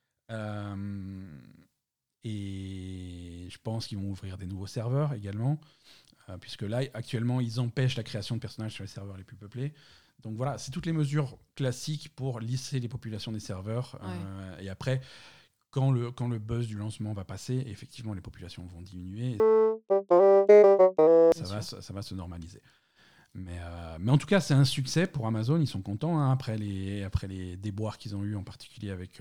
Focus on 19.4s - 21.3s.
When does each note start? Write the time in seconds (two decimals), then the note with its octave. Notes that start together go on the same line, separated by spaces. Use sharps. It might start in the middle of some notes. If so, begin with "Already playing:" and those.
Already playing: A3
19.90 G3
20.10 F3
20.19 G3
20.49 G#3
20.63 G3
20.79 F#3
20.98 D#3
21.07 E3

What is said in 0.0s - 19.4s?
Euh, et je pense qu'ils vont ouvrir des nouveaux serveurs également, euh, puisque là, actuellement, ils empêchent la création de personnages sur les serveurs les plus peuplés. Donc voilà, c'est toutes les mesures classiques pour lisser les populations des serveurs. euh, et après, quand le, quand le buzz du lancement va passer, effectivement, les populations vont diminuer et